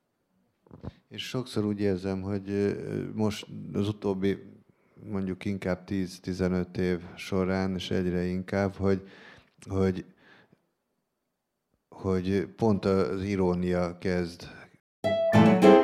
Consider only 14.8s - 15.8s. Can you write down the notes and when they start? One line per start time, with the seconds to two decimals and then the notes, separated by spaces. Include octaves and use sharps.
15.04 E5
15.33 A#2 E3 A3 F4 D5 A5
15.46 F#3
15.62 C4 E4 G#4 A4 C5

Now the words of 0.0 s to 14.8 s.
És sokszor úgy érzem, hogy most az utóbbi mondjuk inkább 10-15 év során, és egyre inkább, hogy, hogy, hogy pont az irónia kezd